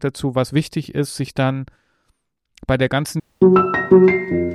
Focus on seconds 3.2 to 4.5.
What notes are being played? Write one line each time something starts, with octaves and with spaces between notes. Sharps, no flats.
F#3
E6
A#6
F#3
C7
F2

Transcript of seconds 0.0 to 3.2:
dazu, was wichtig ist, sich dann bei der ganzen